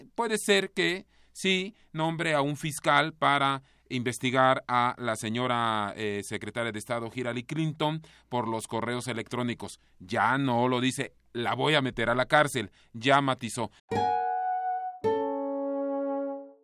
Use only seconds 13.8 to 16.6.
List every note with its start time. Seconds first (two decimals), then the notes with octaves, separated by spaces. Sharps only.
13.91 A#4 F#5 G#5
15.04 C#4 A4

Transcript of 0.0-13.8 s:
puede ser que sí nombre a un fiscal para investigar a la señora eh, secretaria de Estado Hillary Clinton por los correos electrónicos. Ya no lo dice la voy a meter a la cárcel, ya matizó.